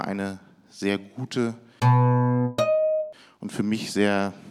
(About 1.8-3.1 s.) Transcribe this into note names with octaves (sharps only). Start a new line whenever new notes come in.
B2
D#5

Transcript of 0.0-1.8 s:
eine sehr gute